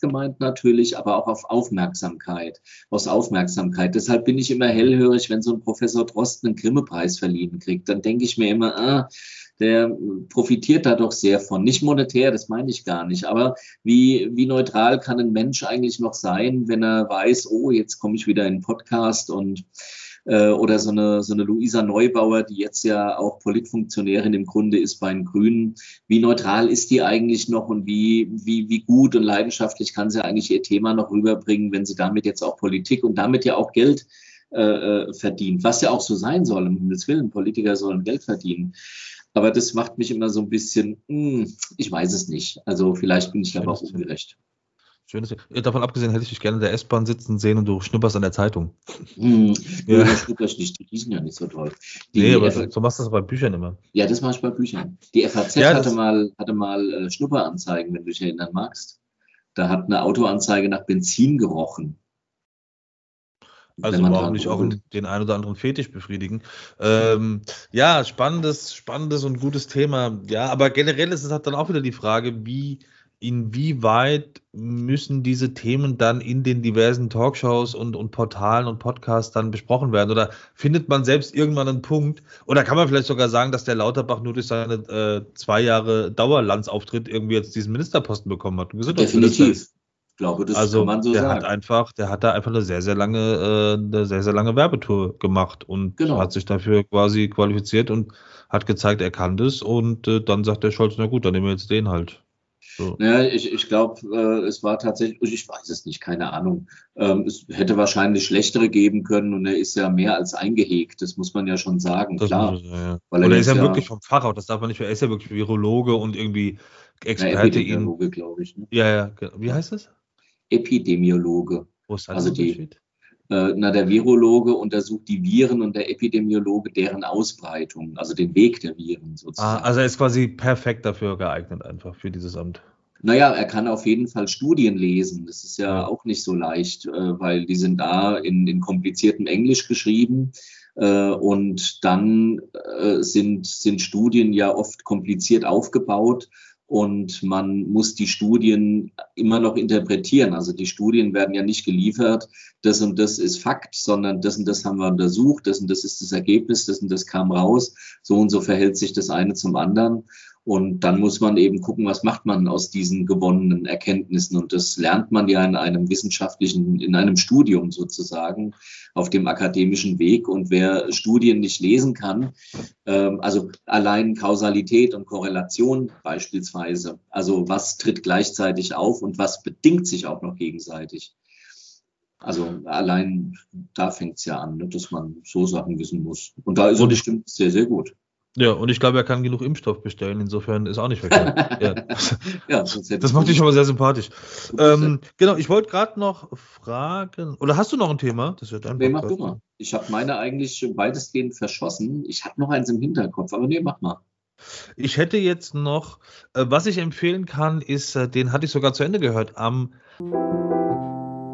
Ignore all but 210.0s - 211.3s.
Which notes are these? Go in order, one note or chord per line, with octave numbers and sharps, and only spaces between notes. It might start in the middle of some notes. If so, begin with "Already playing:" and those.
Already playing: F3
C4 E4 G4 B4
F3
C4 E4 G4 B4
C3